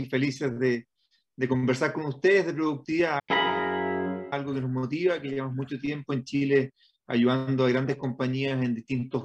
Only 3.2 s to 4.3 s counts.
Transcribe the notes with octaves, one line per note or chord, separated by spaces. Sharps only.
F#2 E4 G#4 F5 A#5 B5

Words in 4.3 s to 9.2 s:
algo que nos motiva, que llevamos mucho tiempo en Chile ayudando a grandes compañías en distintos